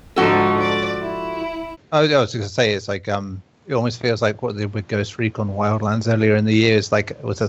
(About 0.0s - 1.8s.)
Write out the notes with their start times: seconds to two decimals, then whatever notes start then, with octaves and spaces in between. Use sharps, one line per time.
0.16 G#2 D3 F3 D#4 F#4 A4
0.58 D5
1.00 E4